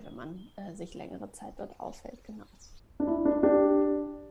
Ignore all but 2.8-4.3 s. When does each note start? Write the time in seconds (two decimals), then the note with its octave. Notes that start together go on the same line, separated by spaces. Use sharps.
3.00 D4
3.07 E4
3.25 D4
3.43 D4 G4